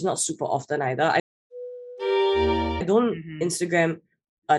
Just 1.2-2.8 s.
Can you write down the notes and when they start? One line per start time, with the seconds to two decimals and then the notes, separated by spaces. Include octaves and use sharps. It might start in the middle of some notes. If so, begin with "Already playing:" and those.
1.52 B4
1.99 G4 A#4 D5
2.35 D#2 E4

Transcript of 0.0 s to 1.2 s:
is not super often either. I